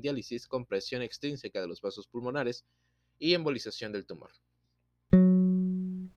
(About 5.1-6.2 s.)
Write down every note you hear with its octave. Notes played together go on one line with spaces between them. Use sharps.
F#3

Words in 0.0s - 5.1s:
diálisis con presión extrínseca de los vasos pulmonares y embolización del tumor.